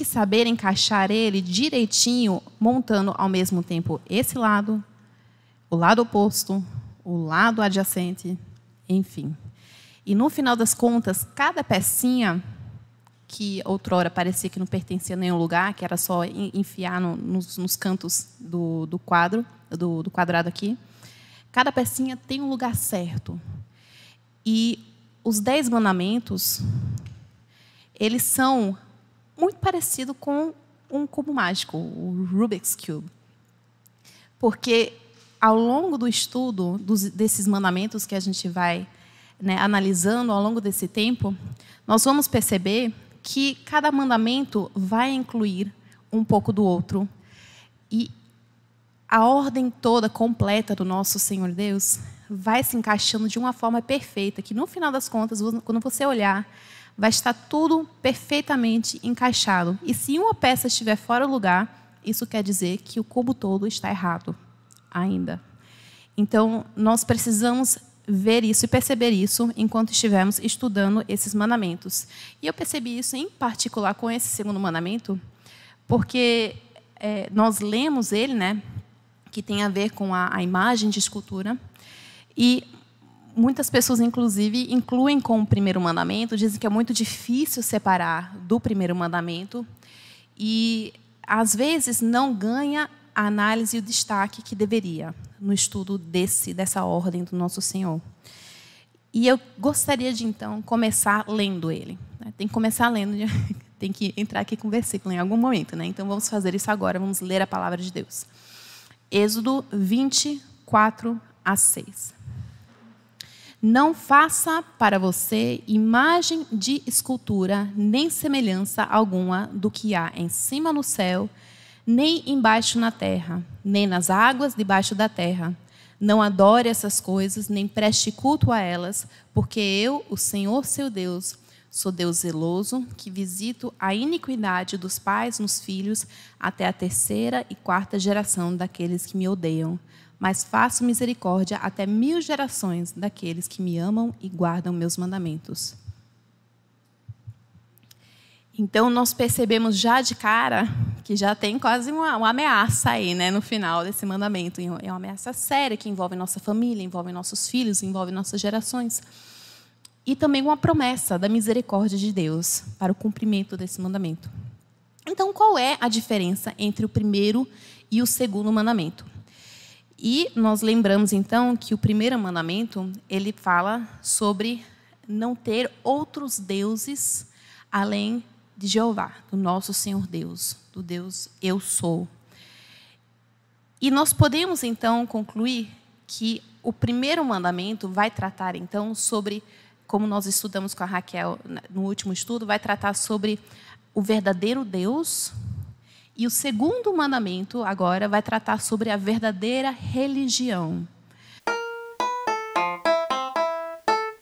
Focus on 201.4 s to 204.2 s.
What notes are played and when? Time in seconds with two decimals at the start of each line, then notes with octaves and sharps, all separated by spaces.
201.47 A#4
202.00 B4
202.27 A4
202.56 F3
202.85 E4
203.10 C4
203.36 E4
203.88 A4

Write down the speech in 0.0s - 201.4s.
saber encaixar ele direitinho, montando ao mesmo tempo esse lado, o lado oposto, o lado adjacente, enfim. E no final das contas, cada pecinha que outrora parecia que não pertencia a nenhum lugar, que era só enfiar no, nos, nos, cantos do, do quadro, do, do, quadrado aqui, cada pecinha tem um lugar certo. E os dez mandamentos, eles são muito parecidos com um cubo mágico, o Rubik's Cube. Porque ao longo do estudo dos, desses mandamentos que a gente vai né, analisando ao longo desse tempo, nós vamos perceber que cada mandamento vai incluir um pouco do outro. E a ordem toda completa do nosso Senhor Deus vai se encaixando de uma forma perfeita, que no final das contas, quando você olhar, vai estar tudo perfeitamente encaixado. E se uma peça estiver fora do lugar, isso quer dizer que o cubo todo está errado ainda. Então, nós precisamos ver isso e perceber isso enquanto estivermos estudando esses mandamentos. E eu percebi isso em particular com esse segundo mandamento, porque é, nós lemos ele, né, que tem a ver com a, a imagem de escultura, e muitas pessoas, inclusive, incluem com o primeiro mandamento, dizem que é muito difícil separar do primeiro mandamento, e às vezes não ganha a análise e o destaque que deveria no estudo desse dessa ordem do nosso Senhor. E eu gostaria de então começar lendo ele. Né? Tem que começar lendo, tem que entrar aqui com o versículo em algum momento, né? Então vamos fazer isso agora, vamos ler a palavra de Deus. Êxodo 24 a 6. Não faça para você imagem de escultura, nem semelhança alguma do que há em cima no céu, nem embaixo na terra, nem nas águas debaixo da terra. Não adore essas coisas, nem preste culto a elas, porque eu, o Senhor seu Deus, sou Deus zeloso, que visito a iniquidade dos pais nos filhos até a terceira e quarta geração daqueles que me odeiam. Mas faço misericórdia até mil gerações daqueles que me amam e guardam meus mandamentos. Então, nós percebemos já de cara que já tem quase uma, uma, ameaça aí, né, no final desse mandamento. É uma ameaça séria que envolve nossa família, envolve nossos filhos, envolve nossas gerações. E também uma promessa da misericórdia de Deus para o cumprimento desse mandamento. Então, qual é a diferença entre o primeiro e o segundo mandamento? E nós lembramos então que o primeiro mandamento, ele fala sobre não ter outros deuses além de Jeová, do nosso Senhor Deus, do Deus eu sou. E nós podemos então concluir que o primeiro mandamento vai tratar então sobre, como nós estudamos com a Raquel no último estudo, vai tratar sobre o verdadeiro Deus. E o segundo mandamento agora vai tratar sobre a verdadeira religião.